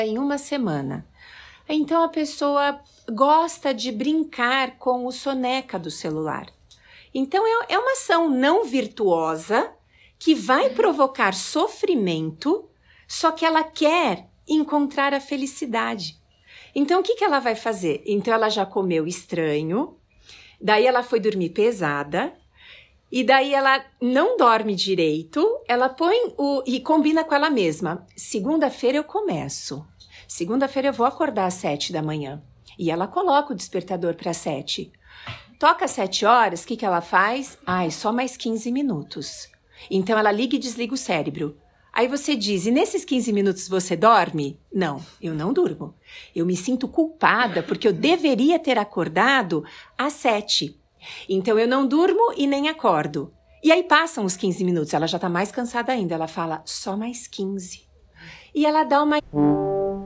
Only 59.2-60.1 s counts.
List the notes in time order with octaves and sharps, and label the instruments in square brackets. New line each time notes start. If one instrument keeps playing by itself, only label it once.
[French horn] D3 [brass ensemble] G3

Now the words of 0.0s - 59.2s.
em uma semana. Então a pessoa gosta de brincar com o soneca do celular. Então é, é uma ação não virtuosa que vai provocar sofrimento, só que ela quer encontrar a felicidade. Então o que, que ela vai fazer? Então ela já comeu estranho, daí ela foi dormir pesada, e daí ela não dorme direito, ela põe o. e combina com ela mesma. Segunda-feira eu começo. Segunda-feira eu vou acordar às sete da manhã. E ela coloca o despertador para sete. Toca às sete horas, o que, que ela faz? Ai, só mais 15 minutos. Então ela liga e desliga o cérebro. Aí você diz, e nesses 15 minutos você dorme? Não, eu não durmo. Eu me sinto culpada porque eu deveria ter acordado às sete. Então eu não durmo e nem acordo. E aí passam os 15 minutos, ela já tá mais cansada ainda. Ela fala, só mais 15. E ela dá uma